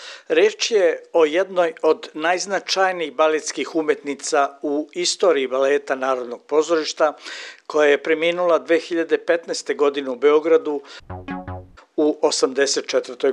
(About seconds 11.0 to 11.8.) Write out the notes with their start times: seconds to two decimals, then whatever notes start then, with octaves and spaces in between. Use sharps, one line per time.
11.10 F#2
11.28 F#3 C#4
11.48 F#2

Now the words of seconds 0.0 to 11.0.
Reč je o jednoj od najznačajnijih baletskih umetnica u istoriji baleta Narodnog pozorišta, koja je preminula 2015. godine u Beogradu